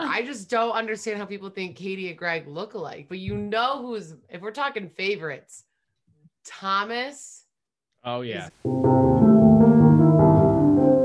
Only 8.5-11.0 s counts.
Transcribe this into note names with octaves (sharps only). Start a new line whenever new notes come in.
C3
C3
D#2
A3
D#2
A#3
D#3
E4
C2
C2
D3
C4